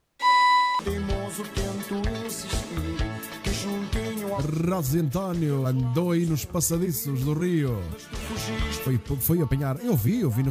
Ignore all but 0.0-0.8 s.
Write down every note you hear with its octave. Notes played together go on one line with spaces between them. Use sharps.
B5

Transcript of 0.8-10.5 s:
teimoso, tento insistir Que juntinho ao Rosy António andou aí nos passadiços do Rio. fugiste Foi, foi apanhar. Eu vi, eu vi,